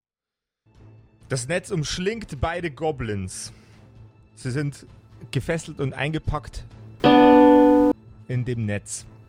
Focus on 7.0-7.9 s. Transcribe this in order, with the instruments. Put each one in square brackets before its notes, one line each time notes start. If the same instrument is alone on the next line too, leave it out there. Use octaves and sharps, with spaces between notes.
[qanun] B3 D4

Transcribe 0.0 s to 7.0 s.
Das Netz umschlingt beide Goblins. Sie sind gefesselt und eingepackt